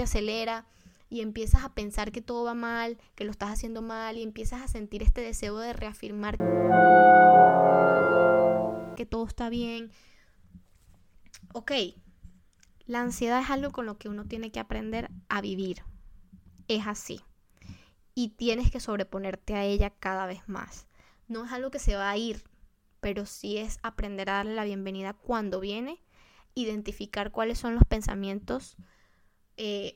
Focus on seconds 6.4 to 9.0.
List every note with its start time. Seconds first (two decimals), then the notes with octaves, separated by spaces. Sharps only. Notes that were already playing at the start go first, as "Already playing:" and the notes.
Already playing: A2 F3
6.69 G#2 F3 F#5
7.31 F#2 C#3 F3
7.63 F5
7.94 A2 F3